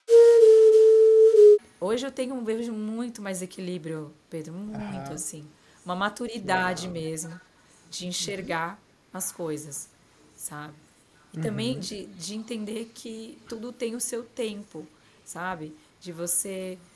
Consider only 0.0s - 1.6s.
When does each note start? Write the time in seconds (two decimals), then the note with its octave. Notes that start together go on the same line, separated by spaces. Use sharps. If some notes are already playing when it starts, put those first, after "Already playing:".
0.10 A#4
0.40 A4
0.72 A4
1.35 G#4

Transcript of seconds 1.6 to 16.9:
hoje eu tenho um vejo muito mais equilíbrio, Pedro. Muito, uhum. assim. Uma maturidade mesmo de enxergar as coisas, sabe? E uhum. também de, de entender que tudo tem o seu tempo, sabe? De você